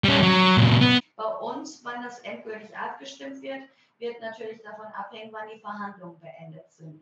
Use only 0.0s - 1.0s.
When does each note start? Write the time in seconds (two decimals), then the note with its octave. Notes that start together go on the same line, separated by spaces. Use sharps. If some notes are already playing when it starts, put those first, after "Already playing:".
0.04 G3 C#4
0.23 F#3
0.57 A#2 C#3
0.81 B3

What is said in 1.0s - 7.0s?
Bei uns, wann das endgültig abgestimmt wird, wird natürlich davon abhängen, wann die Verhandlungen beendet sind.